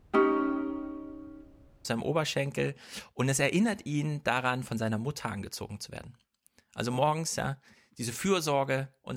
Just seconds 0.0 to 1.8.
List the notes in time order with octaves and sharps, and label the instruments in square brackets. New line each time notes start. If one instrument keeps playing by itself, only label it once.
[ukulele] C#4 D#4 G4